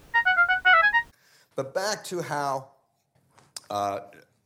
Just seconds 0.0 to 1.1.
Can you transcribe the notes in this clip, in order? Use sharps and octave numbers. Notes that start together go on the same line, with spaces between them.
A#5
F#5
F5
F#5
F#5
E5
G#5
A#5